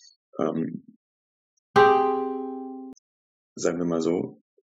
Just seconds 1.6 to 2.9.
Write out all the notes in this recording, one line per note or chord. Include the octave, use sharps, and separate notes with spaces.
C4 G4 G#4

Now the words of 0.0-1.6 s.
Ähm,